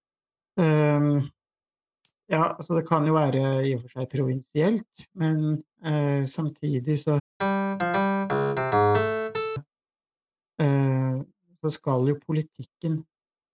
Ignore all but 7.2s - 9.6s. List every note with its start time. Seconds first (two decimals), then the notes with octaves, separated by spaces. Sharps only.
7.41 G3
7.80 F3
7.94 G3
8.30 C#2
8.57 C3
8.72 G#2
8.95 A3
9.35 A4